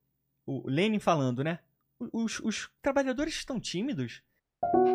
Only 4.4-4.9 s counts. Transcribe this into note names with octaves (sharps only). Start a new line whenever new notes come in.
F5
B3 F#4 F#5